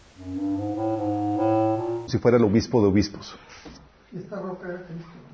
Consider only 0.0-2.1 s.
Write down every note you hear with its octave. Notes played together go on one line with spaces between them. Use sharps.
F#2
G2
G#2
A2
G#2
A2
A#2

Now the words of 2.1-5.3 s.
si fuera el obispo de obispos. Esta roca era Cristo.